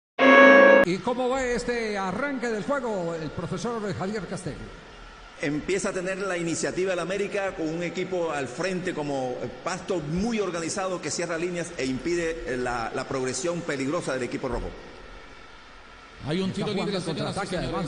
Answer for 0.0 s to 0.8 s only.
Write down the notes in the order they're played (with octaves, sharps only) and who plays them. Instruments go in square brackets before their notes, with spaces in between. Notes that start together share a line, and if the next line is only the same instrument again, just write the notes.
[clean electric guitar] C3 A#4 F5 [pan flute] C5 [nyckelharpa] C#5